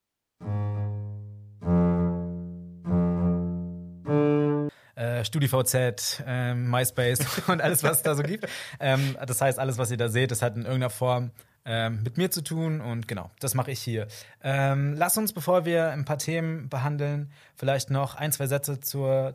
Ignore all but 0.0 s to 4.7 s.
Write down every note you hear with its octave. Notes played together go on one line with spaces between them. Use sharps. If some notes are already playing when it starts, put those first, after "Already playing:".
G#2
F2
F2
D3